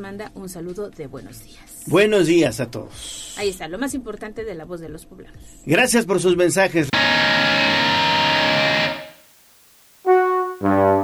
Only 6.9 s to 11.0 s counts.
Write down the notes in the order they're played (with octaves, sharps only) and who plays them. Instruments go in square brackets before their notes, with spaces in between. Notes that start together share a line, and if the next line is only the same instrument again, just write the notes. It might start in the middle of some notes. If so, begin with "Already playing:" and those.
[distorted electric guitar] C#4 D#4
[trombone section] F#4
G2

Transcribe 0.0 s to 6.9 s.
manda un saludo de buenos días. Buenos días a todos. Ahí está, lo más importante de la voz de los poblanos. Gracias por sus mensajes.